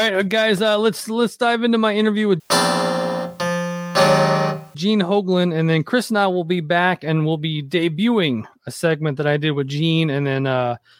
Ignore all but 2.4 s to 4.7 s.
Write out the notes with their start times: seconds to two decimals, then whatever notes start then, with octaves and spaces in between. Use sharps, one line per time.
2.50 A#1 E2 C4 F5 A5 B5
3.40 F3
3.95 D#2 A#2 D#3 F#3 G#3 D4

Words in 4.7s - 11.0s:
Gene Hoglan, and then Chris and I will be back, and we'll be debuting a segment that I did with Gene, and then uh,